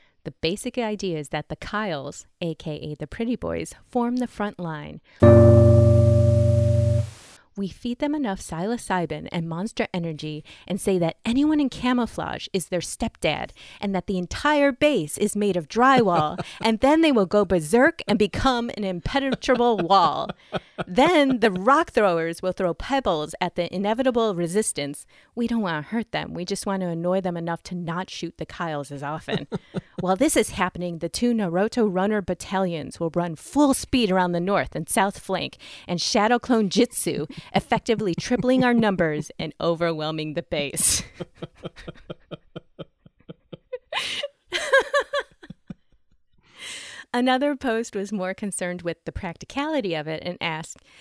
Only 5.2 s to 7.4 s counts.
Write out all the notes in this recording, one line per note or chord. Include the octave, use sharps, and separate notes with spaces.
F#2 A#2 D5